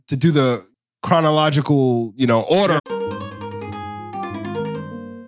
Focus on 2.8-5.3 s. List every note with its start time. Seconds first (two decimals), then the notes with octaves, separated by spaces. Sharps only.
2.86 C5
2.90 G3 A#4
3.00 A#4
3.06 G#2
3.11 C5
3.20 G#2 C#5
3.31 C5
3.37 G#2 A#4
3.51 G#2 A#4
3.61 G#4
3.67 G#2
3.72 G#4
3.82 G#2
3.97 F3
4.13 G3 G4
4.23 F4
4.29 G#2
4.34 E4
4.44 G#1 F4
4.55 A#4
4.59 G#1
4.65 A#4
4.75 G2 C5
4.91 A#3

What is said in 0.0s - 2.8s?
to do the chronological, you know, order Yeah.